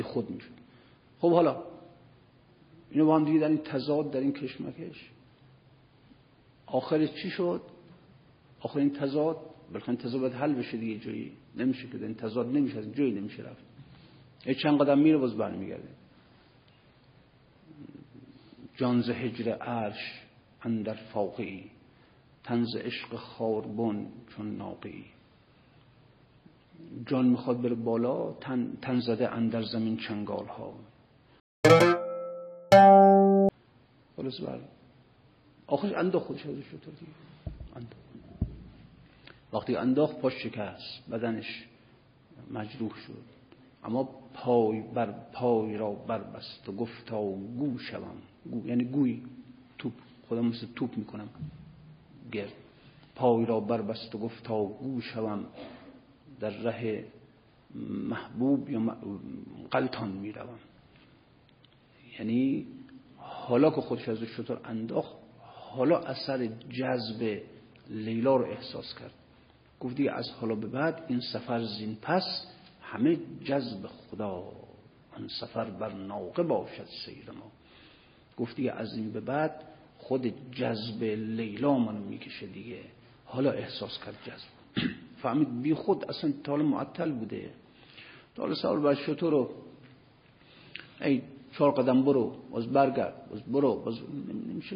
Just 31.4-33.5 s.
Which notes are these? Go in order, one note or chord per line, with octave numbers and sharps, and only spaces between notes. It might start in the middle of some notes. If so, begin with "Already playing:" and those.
D#3
E3
F3
G3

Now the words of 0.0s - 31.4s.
خود می‌شد. خب حالا اینو با هم دیگه در این تضاد در این کشمکش. آخر چی شد؟ آخر این تضاد بلکه تضاد باید حل بشه دیگه جایی. نمیشه که این تضاد نمیشه از جایی نمیشه رفت. چند قدم میره باز برمیگرده. جانز هجر عرش اندر فاقی تنز عشق خاربون چون ناقی. جان می‌خواد بره بالا تن, تن زده اندر زمین چنگال ها